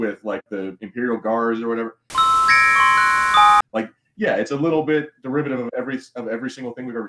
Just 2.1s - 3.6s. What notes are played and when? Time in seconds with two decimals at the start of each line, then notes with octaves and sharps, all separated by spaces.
2.15 C6 E6
2.48 G#6 A#6 C#7 D7
2.76 C6 C#6
2.98 F#6
3.34 G#5 D#6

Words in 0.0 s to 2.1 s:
with like the Imperial Guards or whatever.